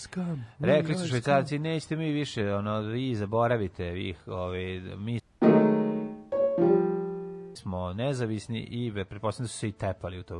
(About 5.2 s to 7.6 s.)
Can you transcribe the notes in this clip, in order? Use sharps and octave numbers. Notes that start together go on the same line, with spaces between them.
D#3 F#3 G#3 A3 D#5
C#5
F3 G3